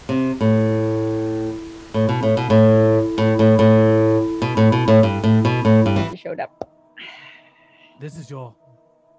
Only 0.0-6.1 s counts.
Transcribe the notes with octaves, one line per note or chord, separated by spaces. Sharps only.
C3
A2
A2
B2
A2
B2
A2
A2
A2
A2
B2
A2
B2
A2
G2
A2
B2
A2
G2
E3